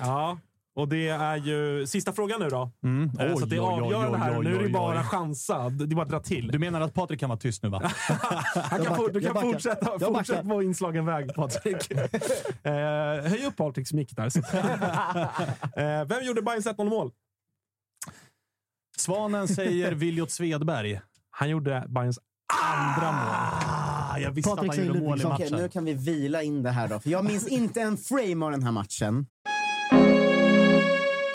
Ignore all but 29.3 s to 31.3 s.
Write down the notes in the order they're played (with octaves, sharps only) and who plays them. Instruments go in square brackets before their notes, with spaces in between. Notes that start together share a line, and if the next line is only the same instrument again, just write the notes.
[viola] G#5
[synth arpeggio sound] F3 G#3 C4 [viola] C#5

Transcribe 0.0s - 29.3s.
Ja, och det är ju sista frågan nu då. Mm. Eh, Oj, så det är avgörande här. nu är det bara oj. chansa. Det är bara att dra till. Du menar att Patrik kan vara tyst nu, va? Han kan, du kan fortsätta, fortsätta på inslagen väg, Patrik. eh, höj upp Patriks mick där. Eh, vem gjorde Bayerns 1-0 mål? Svanen säger Viljot Svedberg. Han gjorde Bayerns andra mål. Ah, jag visste Patrik att han gjorde mål i. Okej, matchen. nu kan vi vila in det här då. För jag minns inte en frame av den här matchen.